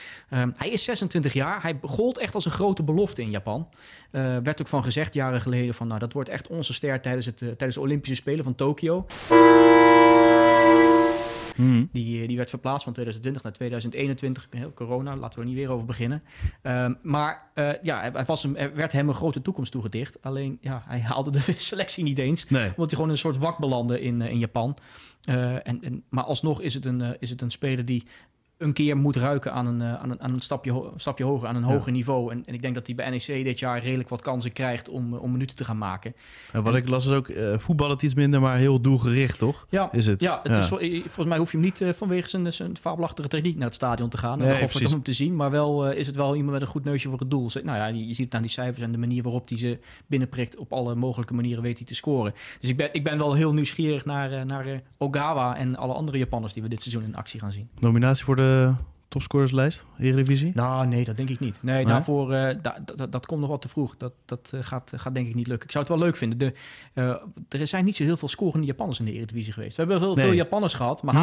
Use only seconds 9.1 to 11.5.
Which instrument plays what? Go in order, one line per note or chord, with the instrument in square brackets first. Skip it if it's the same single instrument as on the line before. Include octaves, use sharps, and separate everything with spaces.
[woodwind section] A#2 E4